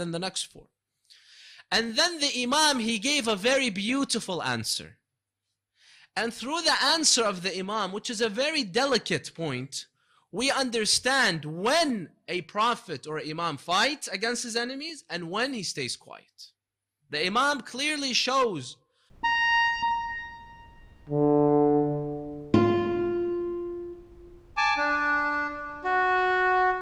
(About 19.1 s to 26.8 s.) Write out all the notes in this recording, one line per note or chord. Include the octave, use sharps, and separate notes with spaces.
A#5
D3
F4
G#5 A5 D6
D4
F#4